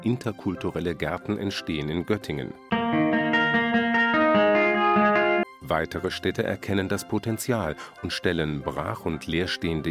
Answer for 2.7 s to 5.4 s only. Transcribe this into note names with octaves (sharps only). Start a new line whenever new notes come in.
A#3
D#3
A#3
A#4
A#3
A#3
A#4
D#4
G#3
F4
G#4
G#3
F4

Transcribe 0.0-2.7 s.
interkulturelle Gärten entstehen in Göttingen.